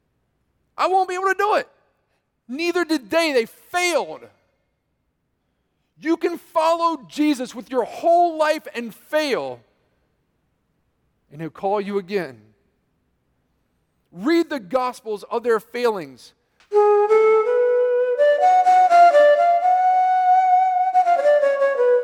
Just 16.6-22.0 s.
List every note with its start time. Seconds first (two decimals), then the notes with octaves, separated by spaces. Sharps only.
16.73 G#4
17.09 A4
17.45 B4
18.17 D5
18.40 F#5
18.65 F#5
18.89 F5
19.13 D5
19.37 F5
19.61 F#5
20.94 F#5
21.05 F5
21.18 C#5
21.23 D5
21.41 C#5
21.59 C#5
21.77 B4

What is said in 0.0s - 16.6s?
I won't be able to do it. Neither did they. They failed. You can follow Jesus with your whole life and fail, and he'll call you again. Read the Gospels of their failings.